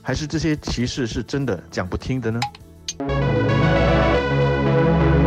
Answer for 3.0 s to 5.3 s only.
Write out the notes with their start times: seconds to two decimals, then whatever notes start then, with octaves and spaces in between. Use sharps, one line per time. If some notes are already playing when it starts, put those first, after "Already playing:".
Already playing: C#3
3.08 B1 C#5
3.21 B4
3.27 A2
3.36 B4
3.43 B1
3.49 C#5
3.62 E3 F#5
3.76 B1 E5
3.88 D5
3.97 A2 C#5
4.14 C#2 B4
4.31 C#3
4.40 B4
4.49 C#2
4.66 E3
4.83 C#2
5.00 C#3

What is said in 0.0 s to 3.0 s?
还是这些骑士是真的讲不听的呢？